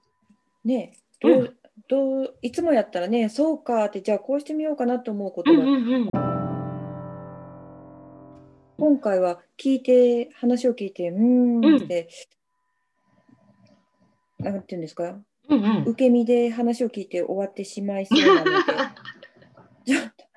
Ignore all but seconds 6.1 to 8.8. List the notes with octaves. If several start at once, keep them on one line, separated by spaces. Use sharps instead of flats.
F1 G2 C3 D5 G5 E6